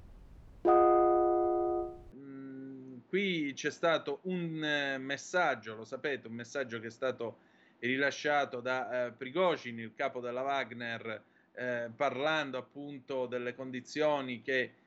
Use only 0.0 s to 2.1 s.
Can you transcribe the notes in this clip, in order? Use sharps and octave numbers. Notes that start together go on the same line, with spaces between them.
F4 G#4 D#5 F#5 D#6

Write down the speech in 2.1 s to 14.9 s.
Mm, qui c'è stato un eh, messaggio, lo sapete, un messaggio che è stato rilasciato da eh, Prigozhin, il capo della Wagner, eh, parlando appunto delle condizioni che